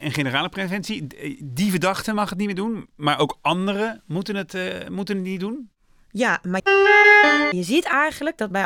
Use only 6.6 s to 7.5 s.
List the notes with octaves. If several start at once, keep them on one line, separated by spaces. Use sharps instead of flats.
G4
G#4
G#4
D4